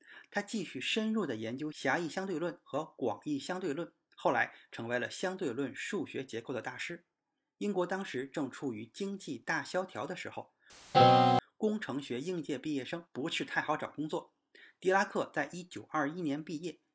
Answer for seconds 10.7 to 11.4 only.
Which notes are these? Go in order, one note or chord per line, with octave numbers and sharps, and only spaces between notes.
B2 F#3 C4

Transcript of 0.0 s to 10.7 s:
他继续深入地研究狭义相对论和广义相对论，后来成为了相对论数学结构的大师。英国当时正处于经济大萧条的时候，